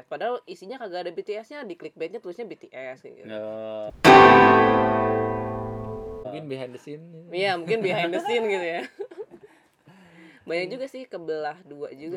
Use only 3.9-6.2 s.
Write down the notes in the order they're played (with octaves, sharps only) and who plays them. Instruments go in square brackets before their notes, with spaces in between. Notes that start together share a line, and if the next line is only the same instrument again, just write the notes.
[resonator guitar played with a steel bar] A2 A3 B3 C4 D#4 G4